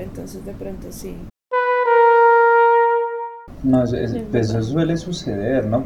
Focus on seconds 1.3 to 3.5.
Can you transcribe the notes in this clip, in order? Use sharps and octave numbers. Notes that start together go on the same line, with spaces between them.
B4
A#4